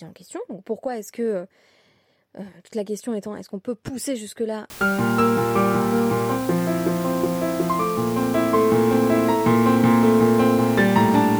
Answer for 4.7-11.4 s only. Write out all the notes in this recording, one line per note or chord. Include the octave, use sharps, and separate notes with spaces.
G3 F6
A#2
A#3 E6
A#2
G3 D6
A#2
A#3
A#2
C4
F3
E4
F3
C4
F3
E4
F3
C6
A3 D6
A#2
C4
E4
A3 C6
A#2
C4
E4
A3 A#5
A#2
C4
A#2
A3
A#2
C4
A#2
G3 A6
A2 A#5
D4 A5